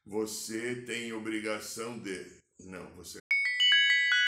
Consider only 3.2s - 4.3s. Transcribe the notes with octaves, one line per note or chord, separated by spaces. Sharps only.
C#7
B6
F#7
G#6
B6
F#6